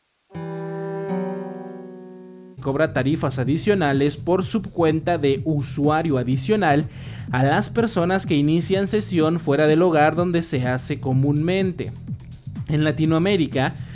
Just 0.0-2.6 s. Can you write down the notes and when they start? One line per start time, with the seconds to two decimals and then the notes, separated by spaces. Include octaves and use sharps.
0.35 E3 G3
1.09 F#3 B3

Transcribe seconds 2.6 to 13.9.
cobra tarifas adicionales por subcuenta de usuario adicional a las personas que inician sesión fuera del hogar donde se hace comúnmente. En Latinoamérica,